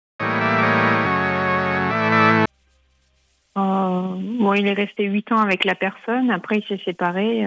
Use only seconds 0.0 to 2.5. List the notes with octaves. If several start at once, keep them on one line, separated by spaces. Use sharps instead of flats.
A2 E3 G3 A#3 C#5 D#5
D5 E5
D5
C#5 D#5
F#2 C#3 F#3 A3
A2 E3 A3 D5 E5
D5 E5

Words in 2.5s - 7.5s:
euh, bon, il est resté huit ans avec la personne. Après, il s'est séparé.